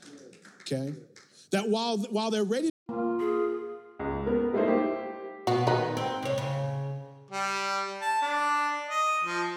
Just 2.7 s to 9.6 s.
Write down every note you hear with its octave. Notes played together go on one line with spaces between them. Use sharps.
A#3 F4
G#4
C#2
B3 A#4
G3 A3 A#3 D#4 E4 C5
G4 C5
B2 F#4
D#3 D#4 B4
C4
C3 C#5
C#3
G3
A5
D4
D#5
F3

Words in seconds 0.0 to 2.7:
Okay? That while, while they're ready